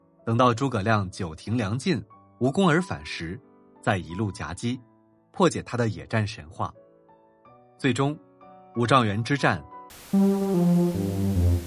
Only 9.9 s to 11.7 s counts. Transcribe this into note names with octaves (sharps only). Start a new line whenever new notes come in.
G3
G3
F3
G2
F2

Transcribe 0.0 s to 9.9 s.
等到诸葛亮久停粮尽，无功而返时。再一路夹击，破解他的野战神话。最终，五丈原之战，